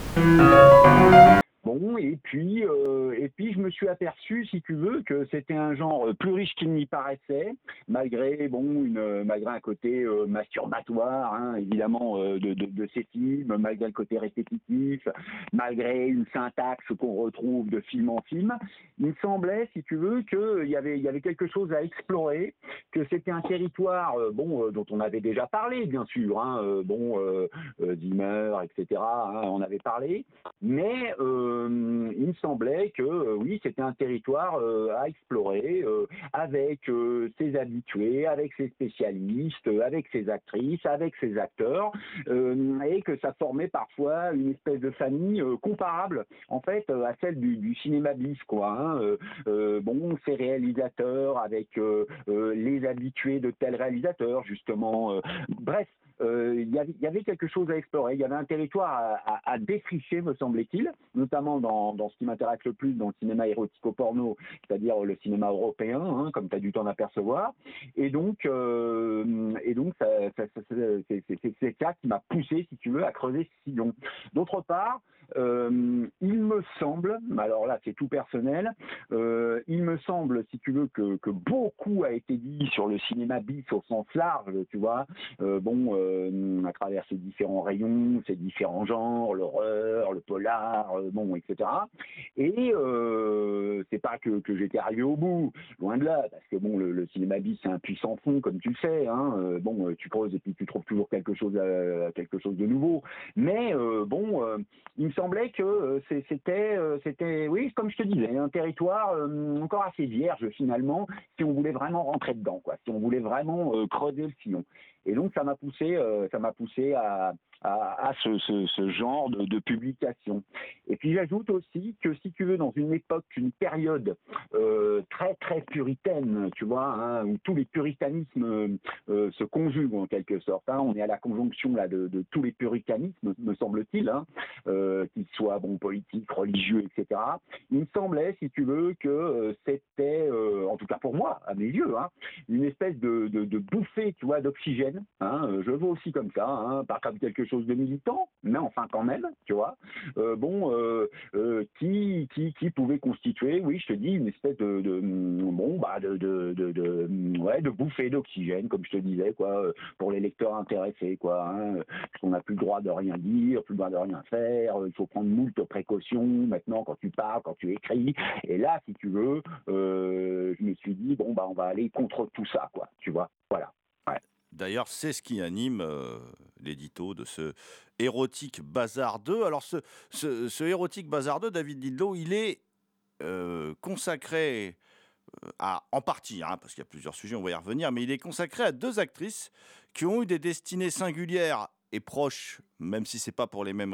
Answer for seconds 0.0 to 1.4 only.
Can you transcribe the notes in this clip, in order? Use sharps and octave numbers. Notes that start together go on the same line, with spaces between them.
E3
C#3
C#5
B5
G1
F#3
F5
G2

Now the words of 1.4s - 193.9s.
Bon, et puis, euh, et puis je me suis aperçu, si tu veux, que c'était un genre plus riche qu'il n'y paraissait, malgré bon, une, malgré un côté euh, masturbatoire, hein, évidemment, euh, de, de, de ces films, malgré le côté répétitif, malgré une syntaxe qu'on retrouve de film en film. Il me semblait, si tu veux, qu'il y avait, y avait quelque chose à explorer, que c'était un territoire, euh, bon, euh, dont on avait déjà parlé, bien sûr, hein, euh, bon, euh, euh, Zimmer, etc. hein, on avait parlé, mais euh, il me semblait que euh, oui, c'était un territoire euh, à explorer euh, avec euh, ses habitués, avec ses spécialistes, euh, avec ses actrices, avec ses acteurs, euh, et que ça formait parfois une espèce de famille euh, comparable en fait euh, à celle du, cinéma bis, quoi. hein, euh, euh, bon, ces réalisateurs avec euh, euh, les habitués de tels réalisateurs, justement. euh, bref, euh, y, avait, y avait quelque chose à explorer. Il y avait un territoire à, à- à défricher, me semblait-il, notamment dans, dans ce qui m'intéresse le plus, dans le cinéma érotico-porno, c'est-à-dire le cinéma européen, hein, comme tu as dû t'en apercevoir. Et donc, euh, et donc ça, ça- ça- c'est ça qui m'a poussé, si tu veux, à creuser ce sillon. D'autre part, euh, il me semble, alors là c'est tout personnel, euh, il me semble, si tu veux, que, que beaucoup a été dit sur le cinéma bis au sens large, tu vois, euh, bon, euh, à travers ces différents rayons, ces différents genres, l'horreur, le polar, euh, bon, etc. Et euh, c'est pas que, que j'étais arrivé au bout, loin de là, parce que bon, le, le cinéma bis c'est un puissant fond, comme tu le sais, hein, bon, tu creuses et puis tu trouves toujours quelque chose, à- quelque chose de nouveau. Mais bon, il semblait que euh, c'était, euh, c'était, oui, comme je te disais, un territoire euh, encore assez vierge finalement, si on voulait vraiment rentrer dedans, quoi, si on voulait vraiment creuser le sillon. Et donc ça m'a poussé, euh, ça m'a poussé à, à, ce, ce- genre de, publication. Et puis j'ajoute aussi que si tu veux, dans une époque, une période euh, très très puritaine, tu vois, hein, où tous les puritanismes euh, se conjuguent en quelque sorte. hein. on est à la conjonction là de, tous les puritanismes, me semble-t-il, hein, qu'ils soient bon politiques, religieux, etc. Il me semblait, si tu veux, que c'était, en tout cas pour moi, à mes yeux, une espèce de, de, de bouffée, tu vois, d'oxygène. Hein, euh, je le vois aussi comme ça, hein, pas comme quelque chose de militant, mais enfin quand même, tu vois. Euh, bon, euh, qui, pouvait constituer, oui, je te dis, une espèce de, de bon, bah, de, de, ouais, bouffée d'oxygène, comme je te disais, quoi, pour les lecteurs intéressés, quoi. Hein, parce qu'on n'a plus le droit de rien dire, plus le droit de rien faire. Il faut prendre moult précautions maintenant quand tu parles, quand tu écris. Et là, si tu veux, je me suis dit bon bah on va aller contre tout ça, quoi. Tu vois, voilà. D'ailleurs, c'est ce qui anime euh, l'édito de ce Érotique Bazar 2. Alors, ce, ce, Érotique Bazar 2, David Dildo, il est euh, consacré euh, à, en partie, hein, parce qu'il y a plusieurs sujets, on va y revenir, mais il est consacré à deux actrices qui ont eu des destinées singulières et proches, même si c'est pas pour les mêmes